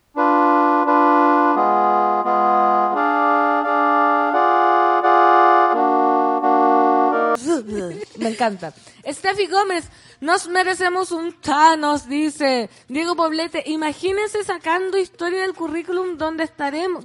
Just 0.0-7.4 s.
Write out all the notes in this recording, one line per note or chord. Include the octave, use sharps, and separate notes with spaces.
D4 F4 B4
D4 F4 B4
G#3 B3 F4 G#4
G#3 B3 F4 G#4
D4 G#4 D5 F5
D4 G#4 D5 F5
F4 G#4 D5 F#5
F4 G#4 D5 F#5
A#3 D4 F#4
A#3 D4 F#4
A#3 D#4 A#4 D5